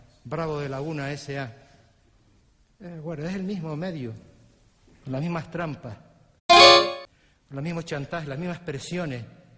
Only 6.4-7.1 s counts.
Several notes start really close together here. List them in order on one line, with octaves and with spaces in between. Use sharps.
F4 G5 G#4 C#5 D5